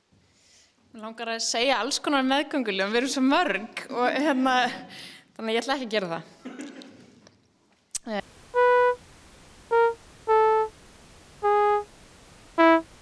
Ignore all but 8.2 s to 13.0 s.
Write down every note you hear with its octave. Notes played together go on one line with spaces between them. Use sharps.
B4
A#4
A4
G#4
E4